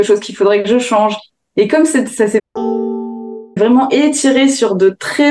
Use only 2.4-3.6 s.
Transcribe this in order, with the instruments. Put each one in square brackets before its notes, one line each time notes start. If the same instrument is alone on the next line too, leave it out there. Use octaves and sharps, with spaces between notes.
[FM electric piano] A#3 G4 A4